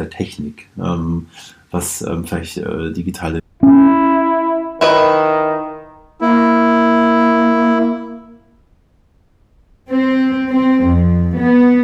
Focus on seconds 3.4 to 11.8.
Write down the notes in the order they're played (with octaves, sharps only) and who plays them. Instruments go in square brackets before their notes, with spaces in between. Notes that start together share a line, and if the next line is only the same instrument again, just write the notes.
[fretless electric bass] C#4 [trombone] E4
[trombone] D#3 [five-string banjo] E4 B4 D#5
[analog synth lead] A#3 [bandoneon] E4
[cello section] C4
C4
F2
B3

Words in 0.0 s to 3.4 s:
der Technik ähm, was ähm, vielleicht äh, digitale